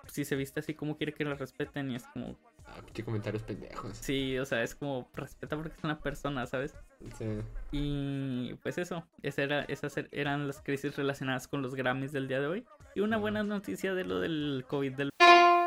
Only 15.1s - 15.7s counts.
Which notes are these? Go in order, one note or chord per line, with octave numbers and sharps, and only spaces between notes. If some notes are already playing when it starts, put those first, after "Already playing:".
F4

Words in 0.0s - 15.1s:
si se viste así, ¿cómo quiere que la respeten? Y es como, Ah, pinche comentarios pendejos. Sí, o sea, es como respeta porque es una persona, ¿sabes? Sí. Y pues eso, esa era, esas er- eran las crisis relacionadas con los Grammys del día de hoy. Y una buena noticia de lo del COVID del